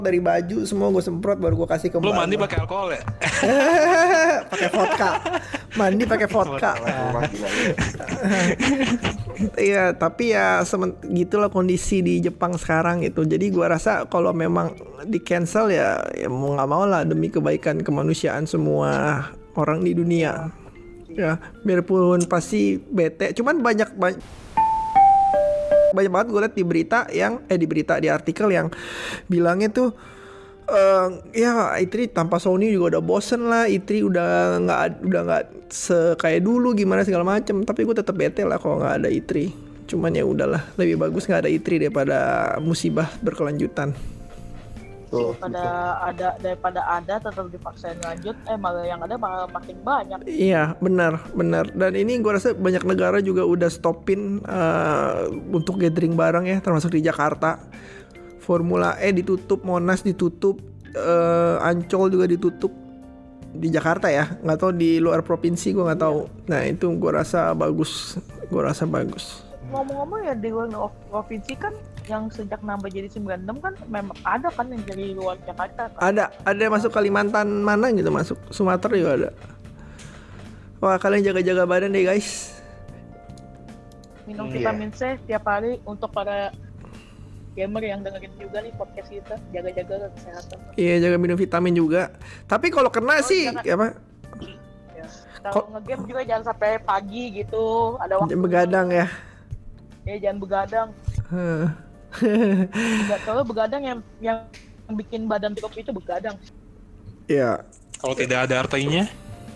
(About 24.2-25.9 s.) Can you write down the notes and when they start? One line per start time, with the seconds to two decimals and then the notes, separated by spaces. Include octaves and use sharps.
24.57 A5
24.96 G5
25.34 D5
25.71 D5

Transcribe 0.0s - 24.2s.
dari baju, semua gue semprot baru gue kasih ke Lu mandi pakai alkohol ya? pakai vodka. Mandi pakai vodka. Iya, tapi ya semen, gitulah kondisi di Jepang sekarang gitu. Jadi gua rasa kalau memang di cancel ya, ya mau nggak mau lah demi kebaikan kemanusiaan semua orang di dunia. Ya, biarpun pasti bete. Cuman banyak banyak,